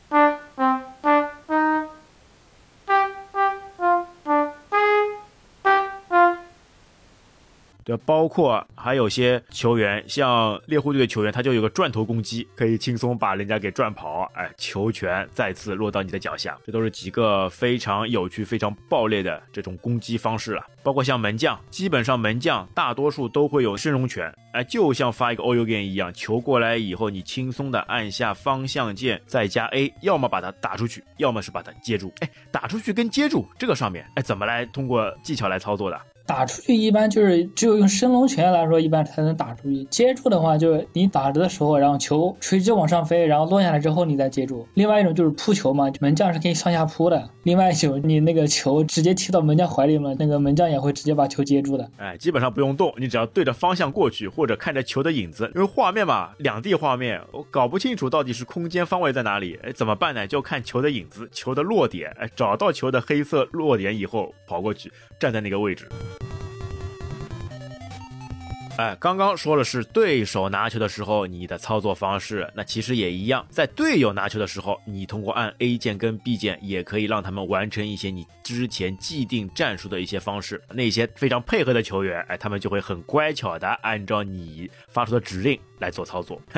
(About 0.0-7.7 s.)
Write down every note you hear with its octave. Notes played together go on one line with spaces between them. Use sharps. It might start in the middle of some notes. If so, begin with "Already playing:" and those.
D4
C4
D4
D#4
G4
G4
F4
D4
G#4
G4
F4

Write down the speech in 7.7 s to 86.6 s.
对，包括还有些球员，像猎户队的球员，他就有个转头攻击，可以轻松把人家给转跑，哎，球权再次落到你的脚下。这都是几个非常有趣、非常爆裂的这种攻击方式了。包括像门将，基本上门将大多数都会有升龙拳，哎，就像发一个 O U game 一样，球过来以后，你轻松的按下方向键，再加 A，要么把它打出去，要么是把它接住。哎，打出去跟接住这个上面，哎，怎么来通过技巧来操作的？打出去一般就是只有用升龙拳来说，一般才能打出去。接住的话，就是你打着的时候，然后球垂直往上飞，然后落下来之后你再接住。另外一种就是扑球嘛，门将是可以上下扑的。另外一种，你那个球直接踢到门将怀里嘛，那个门将也会直接把球接住的。哎，基本上不用动，你只要对着方向过去，或者看着球的影子。因为画面嘛，两地画面，我搞不清楚到底是空间方位在哪里。哎，怎么办呢？就看球的影子，球的落点。哎，找到球的黑色落点以后，跑过去，站在那个位置。哎，刚刚说的是对手拿球的时候你的操作方式，那其实也一样，在队友拿球的时候，你通过按 A 键跟 B 键也可以让他们完成一些你之前既定战术的一些方式。那些非常配合的球员，哎，他们就会很乖巧的按照你发出的指令来做操作。